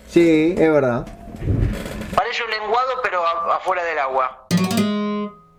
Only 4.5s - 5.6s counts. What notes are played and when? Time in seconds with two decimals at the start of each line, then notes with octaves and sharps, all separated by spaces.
4.51 F3
4.57 F#3
4.64 F#4
4.71 A#3
4.77 G#3